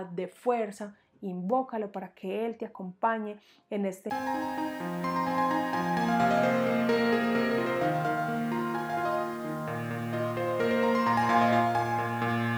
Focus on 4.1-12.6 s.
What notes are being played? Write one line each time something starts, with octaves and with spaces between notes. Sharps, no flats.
C4 G#5
A#5
D#4
A#5
D#4 A#5
F3
C4 C6
A#5
C4 G#5
G#5
D#4 A#5
F3 G#5
A#3 G#5
F5
C3 F5
D#5
A#3 C5
A#3
A#3 A#4
A#3 G#4
C3 A#4
A#4
F4
C5
D#3 F5
D#3 F5
A#3
F4 A#5
F4 G#5
F5
F4
D#5
F4
D#3
A#2
A#2
F4 D#5
F4 C5
A#3 A#4
C5
A#3 A#5
C6
A#2 A#5
G#5
A#2 F5
D#5
F4 F5
A#2 G#5
A#2
A#2